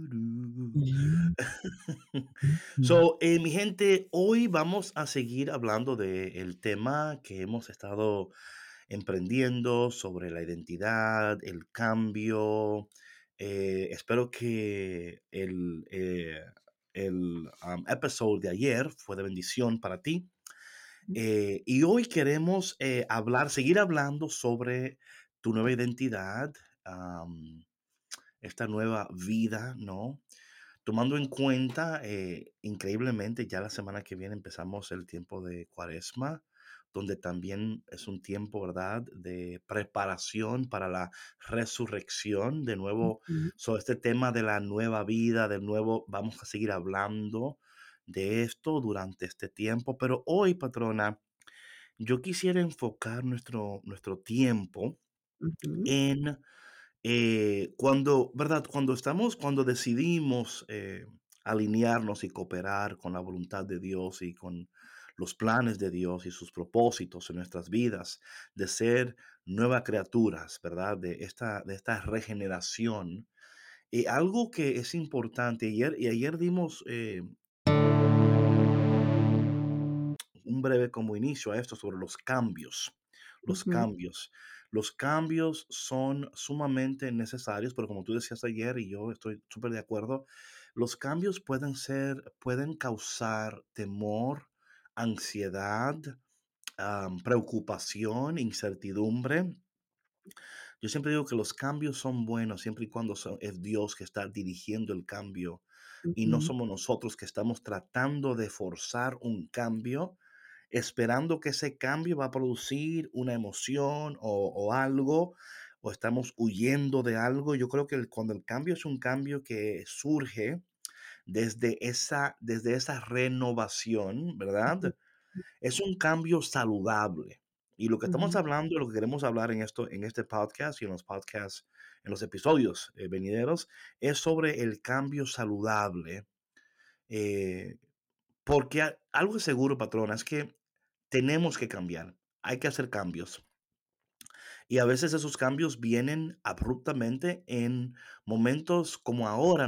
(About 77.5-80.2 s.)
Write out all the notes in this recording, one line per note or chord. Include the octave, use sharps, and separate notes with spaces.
A2 D3